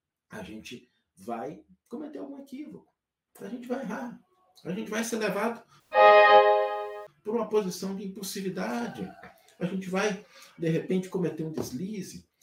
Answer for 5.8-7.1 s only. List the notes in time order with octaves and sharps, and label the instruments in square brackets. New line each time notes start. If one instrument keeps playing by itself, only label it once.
[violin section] G#4 C5 D#5 G#5